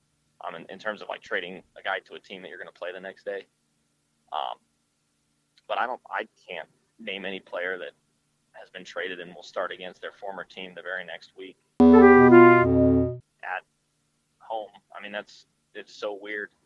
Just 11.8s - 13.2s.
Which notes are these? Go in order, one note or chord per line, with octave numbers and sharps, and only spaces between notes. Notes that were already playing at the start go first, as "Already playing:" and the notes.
Already playing: E2 B3
A4
G4
B2
F4
F2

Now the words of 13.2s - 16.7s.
at home. I mean, that's it's so weird.